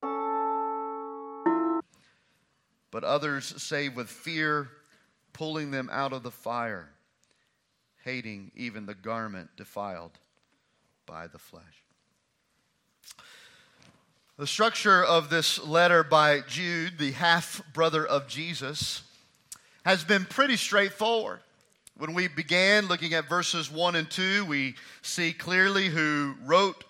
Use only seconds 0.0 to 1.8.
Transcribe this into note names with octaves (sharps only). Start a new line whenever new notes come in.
C#4 A4 A5
E4 F4 E5